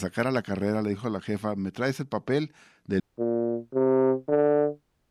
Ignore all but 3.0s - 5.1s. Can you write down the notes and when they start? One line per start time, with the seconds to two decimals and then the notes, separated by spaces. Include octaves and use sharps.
3.19 A#2
3.74 C3
4.28 D3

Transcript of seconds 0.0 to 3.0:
sacara la carrera. Le dijo a la jefa, me traes el papel de